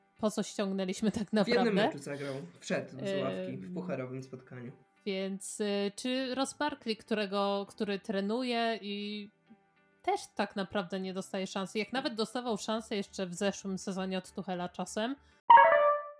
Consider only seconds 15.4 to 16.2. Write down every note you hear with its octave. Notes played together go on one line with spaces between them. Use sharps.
A#5
C#5
E5
D5